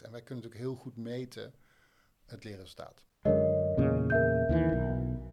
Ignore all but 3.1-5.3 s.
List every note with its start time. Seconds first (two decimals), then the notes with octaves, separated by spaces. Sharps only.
3.25 F#2 D3 G#3 A#4 C#5 D#5
3.77 E2 A#2 C#3
4.10 A#4 E5 G6
4.49 D#2 D#3 E3
4.73 B1